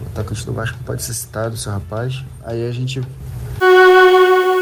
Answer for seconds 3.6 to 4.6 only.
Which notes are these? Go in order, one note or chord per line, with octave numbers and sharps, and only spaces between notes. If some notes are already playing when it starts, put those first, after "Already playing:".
Already playing: F#4